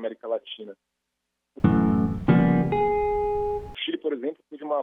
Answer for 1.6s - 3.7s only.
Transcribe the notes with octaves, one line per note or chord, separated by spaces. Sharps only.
F#2 A2 E3
C#3 F3 G3 A#3 B3
G#4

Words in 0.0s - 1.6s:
América Latina? O